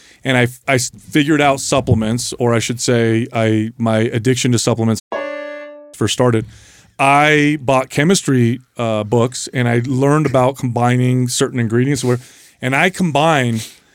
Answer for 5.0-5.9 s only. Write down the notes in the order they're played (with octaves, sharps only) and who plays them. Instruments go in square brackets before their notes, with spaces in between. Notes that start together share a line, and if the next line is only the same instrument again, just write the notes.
[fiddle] D4 [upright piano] C#5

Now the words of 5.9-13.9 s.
first started. I bought chemistry uh, books, and I learned about combining certain ingredients. Where, and I combined